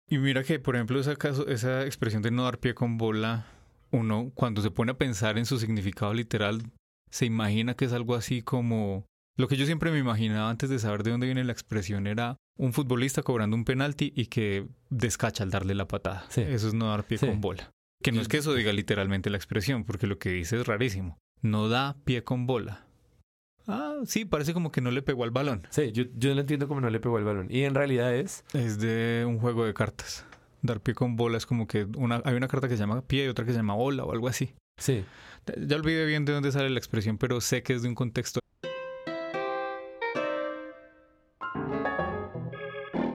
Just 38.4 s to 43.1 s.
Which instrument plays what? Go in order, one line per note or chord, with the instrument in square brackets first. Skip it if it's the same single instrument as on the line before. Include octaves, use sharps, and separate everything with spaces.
[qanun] C5 B5
[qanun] E4 [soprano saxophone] E5
[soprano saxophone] G4 [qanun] C5
[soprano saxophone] A#4
[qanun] D#4 C5 E5 [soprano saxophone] D5
[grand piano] C6 E6 F6
D2 G2 C3 D#3
A3 C#4 D4 G#4
C#5 F#5 G#5 D#6 G#6 A6
E1 F3 C#5 G5 G#6
F#1 G#4
[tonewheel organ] B2 E3
G#4 C#5
[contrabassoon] E1 [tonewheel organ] F3 F4 D5